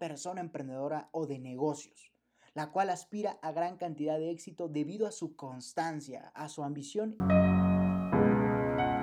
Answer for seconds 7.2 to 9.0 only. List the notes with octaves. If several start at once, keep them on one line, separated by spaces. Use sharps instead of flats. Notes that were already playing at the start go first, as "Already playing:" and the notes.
Already playing: F#1 F#2 F#3
D#5
C#2 B2 G#3 B3
F#5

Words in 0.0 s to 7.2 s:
persona emprendedora o de negocios, la cual aspira a gran cantidad de éxito debido a su constancia, a su ambición